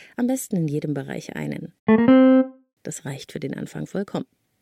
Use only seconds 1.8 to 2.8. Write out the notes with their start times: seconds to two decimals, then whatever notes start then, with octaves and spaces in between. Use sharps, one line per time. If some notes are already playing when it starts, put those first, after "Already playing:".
1.88 A3
1.98 A#3
2.08 C4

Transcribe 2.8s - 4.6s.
Das reicht für den Anfang vollkommen.